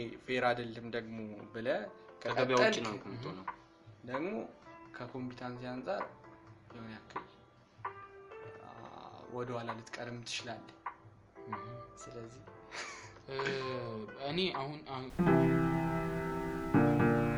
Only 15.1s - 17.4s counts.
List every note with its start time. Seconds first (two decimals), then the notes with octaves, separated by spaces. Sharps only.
15.19 F3
15.26 C3 E3
16.74 A#2 D3
16.99 A#2